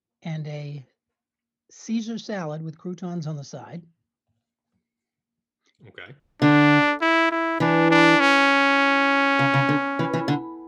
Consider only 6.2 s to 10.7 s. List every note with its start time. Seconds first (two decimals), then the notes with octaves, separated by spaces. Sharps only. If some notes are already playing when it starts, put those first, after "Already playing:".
6.42 D3 D4
7.01 E4
7.31 E4
7.60 E3 D4
7.91 D4
8.20 C#4
9.39 C#3
9.54 C#3
9.69 D3
9.99 E3
10.13 E3
10.28 D3